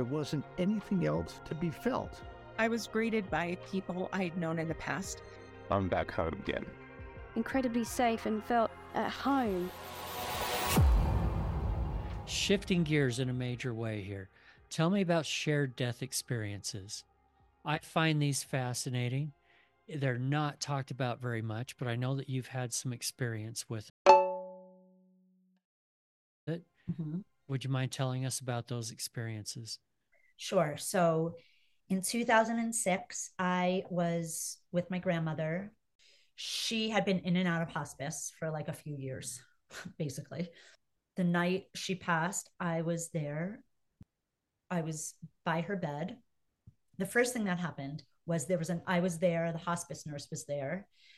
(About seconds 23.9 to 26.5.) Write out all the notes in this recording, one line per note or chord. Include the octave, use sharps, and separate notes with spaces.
F#3 A5